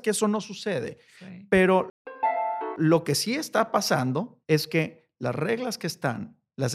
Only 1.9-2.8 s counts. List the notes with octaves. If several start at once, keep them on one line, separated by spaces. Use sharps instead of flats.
C5
E5 F5 A5
D#4 F#4 A4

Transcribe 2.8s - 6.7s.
lo que sí está pasando es que las reglas que están, las